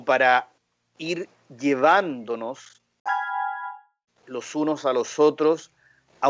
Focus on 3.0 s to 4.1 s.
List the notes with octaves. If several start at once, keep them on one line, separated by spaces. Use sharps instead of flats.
G5 G#5 B5 F6 G#6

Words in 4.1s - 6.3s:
los unos a los otros a